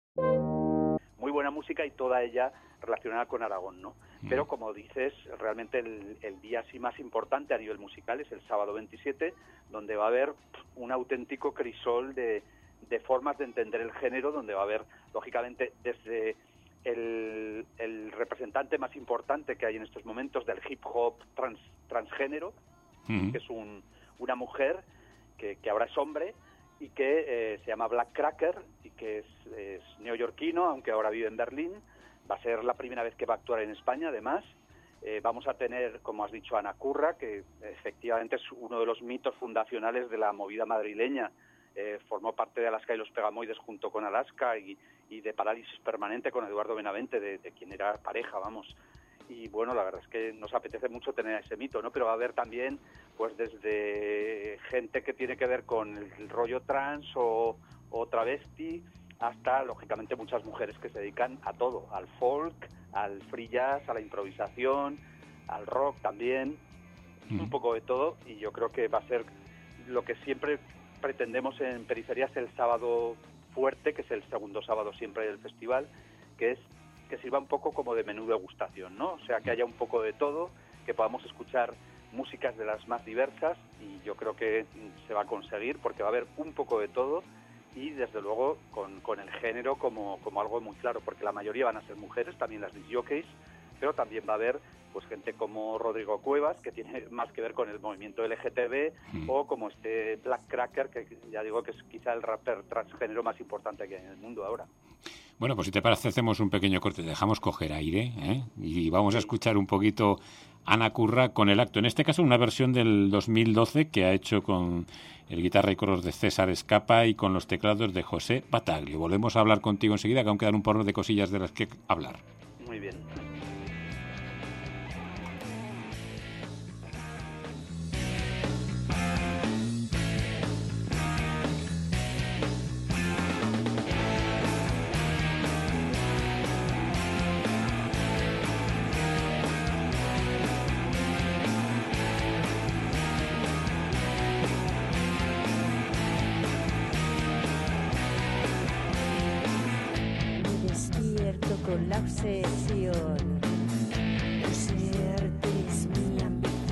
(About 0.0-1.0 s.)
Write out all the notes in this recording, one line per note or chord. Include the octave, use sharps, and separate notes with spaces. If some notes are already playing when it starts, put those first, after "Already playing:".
D#2 D#3 C5